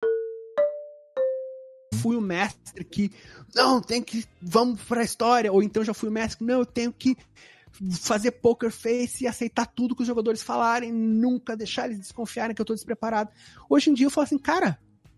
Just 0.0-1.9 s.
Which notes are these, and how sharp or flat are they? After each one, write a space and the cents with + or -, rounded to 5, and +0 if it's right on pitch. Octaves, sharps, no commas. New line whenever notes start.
A4 +40
D5 +5
C5 +0